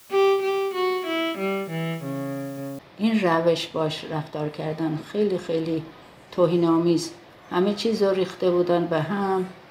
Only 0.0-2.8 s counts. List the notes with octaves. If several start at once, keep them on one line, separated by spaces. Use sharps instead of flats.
G4
G4
F#4
E4
G3
E3
C#3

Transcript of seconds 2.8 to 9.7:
این روش باش رفتار کردن خیلی خیلی توهین آمیز همه چیز رو ریخته بودن به هم